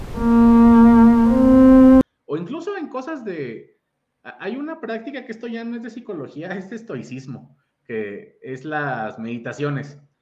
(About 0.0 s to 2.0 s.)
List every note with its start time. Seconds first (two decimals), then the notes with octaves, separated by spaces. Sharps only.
0.18 A#3
1.29 C4